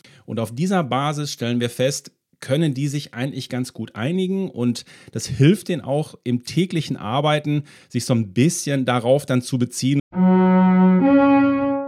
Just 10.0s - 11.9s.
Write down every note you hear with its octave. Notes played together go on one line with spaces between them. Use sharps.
F#3
C#4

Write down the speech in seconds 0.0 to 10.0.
Und auf dieser Basis stellen wir fest, können die sich eigentlich ganz gut einigen und das hilft denen auch im täglichen Arbeiten, sich so ein bisschen darauf dann zu beziehen